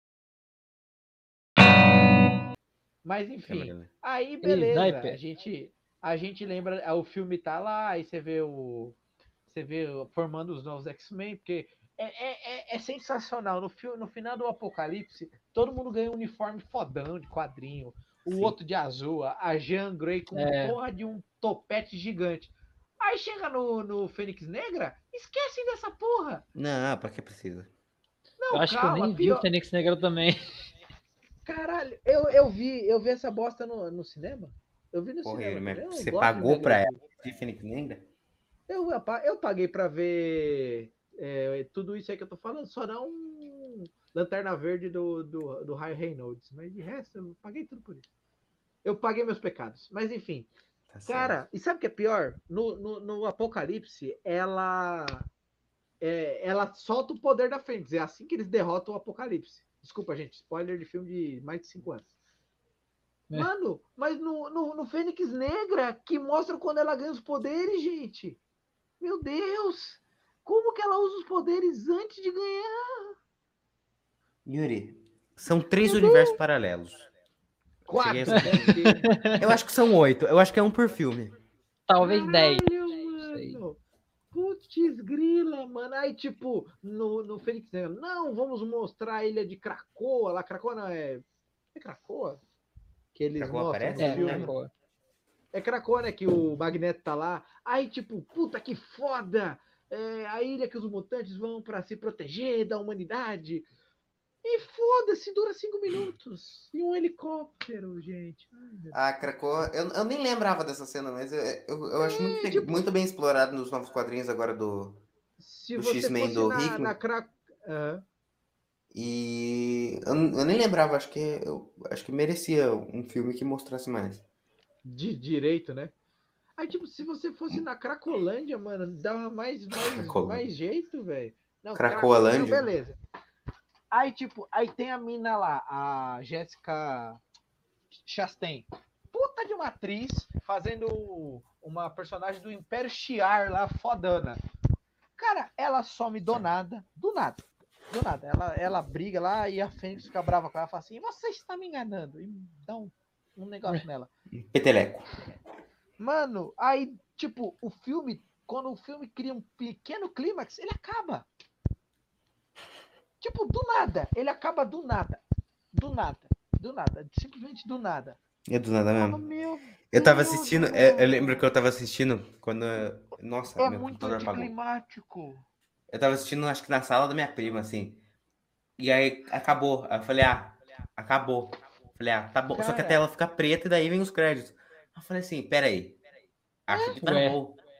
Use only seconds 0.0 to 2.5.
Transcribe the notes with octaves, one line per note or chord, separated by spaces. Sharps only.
B1 G2 B3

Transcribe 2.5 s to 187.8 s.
Mas enfim, aí beleza. A gente, a gente lembra, ah, o filme tá lá, aí você vê o. Você vê formando os novos X-Men, porque é, é, é, é sensacional. No, no final do Apocalipse, todo mundo ganha um uniforme fodão de quadrinho. O Sim. outro de azul, a Jean Grey com É. porra de um topete gigante. Aí chega no, no Fênix Negra, esquecem dessa porra. Não, pra que precisa? Não, Eu acho calma, que eu nem vi pior- o Fênix Negra também. Caralho, eu, eu vi, eu vi essa bosta no, no cinema. Eu vi no Porra, cinema. não você pagou pra ver ela? De Fênix Negra? Eu, eu paguei pra ver é, tudo isso aí que eu tô falando, só não Lanterna Verde do, do, do Ryan Reynolds. Mas de resto, eu paguei tudo por isso. Eu paguei meus pecados. Mas enfim, Tá certo. cara, e sabe o que é pior? No, no, no Apocalipse, ela. é, ela solta o poder da Fênix. É assim que eles derrotam o Apocalipse. Desculpa, gente. Spoiler de filme de mais de 5 anos. É. Mano, mas no, no, no Fênix Negra, que mostra quando ela ganha os poderes, gente. Meu Deus! Como que ela usa os poderes antes de ganhar? Yuri, são três universos paralelos. Quatro. Eu acho que são oito. Eu acho que é um por filme. Talvez 10. Caralho, sei. mano. Putz, grila, mano. Aí, tipo, no, no Fênix Negra, não, vamos mostrar a ilha de Krakoa. Lá, Krakoa não é. É Krakoa? Que eles Krakoa mostram aparece? no É, filme. né, pô? É Krakoa, né? Que o Magneto tá lá. Aí, tipo, puta que foda! É a ilha que os mutantes vão pra se proteger da humanidade. E foda-se, dura cinco minutos. E um helicóptero, gente. Ai, meu A Krakoa, eu, eu nem lembrava dessa cena, mas eu, eu, eu acho muito, tipo- muito bem explorado nos novos quadrinhos agora do. X-Men do na, Hickman? na Cra... Aham. E eu, eu nem lembrava, acho que eu acho que merecia um filme que mostrasse mais. de direito, né? Aí, tipo, se você fosse na Cracolândia, mano, dava mais, mais, mais jeito, velho. Cracolândia? Beleza. Aí, tipo, aí tem a mina lá, a Jéssica Chastain. Puta de uma atriz fazendo uma personagem do Império Shiar lá, fodana. Cara, ela some do nada, do nada. Do nada. Ela, ela briga lá e a Fênix fica brava com ela e fala assim: Você está me enganando. E dá um, um negócio nela. Peteleco. Mano, aí, tipo, o filme, quando o filme cria um pequeno clímax, ele acaba. Tipo, do nada. Ele acaba do nada. Do nada. Do nada. Simplesmente do nada. É do nada Ah, mesmo. meu Eu tava assistindo, eu, eu lembro que eu tava assistindo quando. Nossa, É meu muito anticlimático. Eu tava assistindo, acho que na sala da minha prima, assim. E aí acabou. Aí eu falei, ah, acabou. Falei, ah, tá bom. Só que a Cara. tela fica preta e daí vem os créditos. Eu falei assim, peraí. Acho que travou.